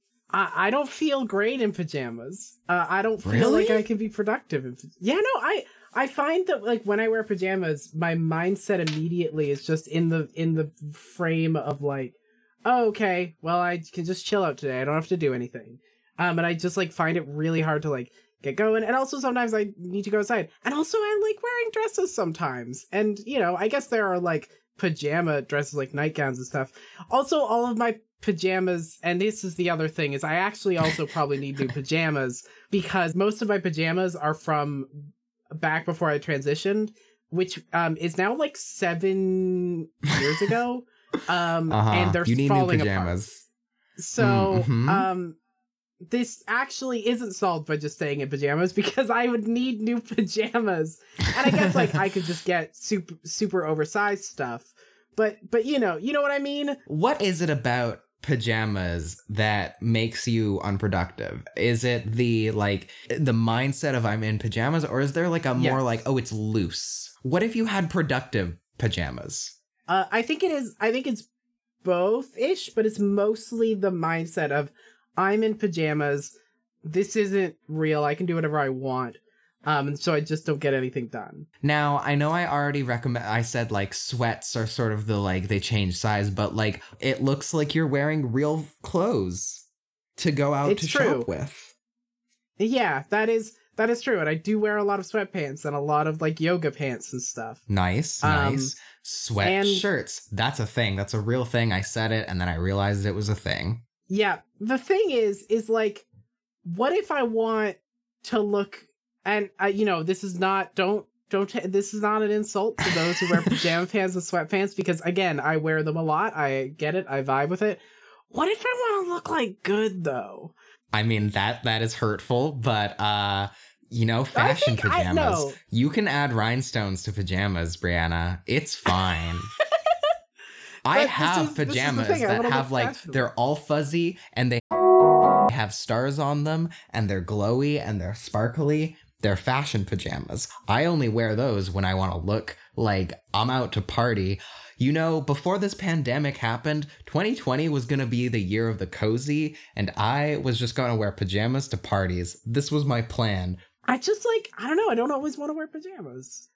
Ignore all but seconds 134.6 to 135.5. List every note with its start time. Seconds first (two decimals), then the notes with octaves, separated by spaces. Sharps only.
134.71 E4 F#4 B4 D#5
135.00 D#3 B3
135.21 G3 G#3 B3 C#4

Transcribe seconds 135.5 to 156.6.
have stars on them and they're glowy and they're sparkly. They're fashion pajamas. I only wear those when I want to look like I'm out to party. You know, before this pandemic happened, 2020 was going to be the year of the cozy, and I was just going to wear pajamas to parties. This was my plan. I just like I don't know. I don't always want to wear pajamas.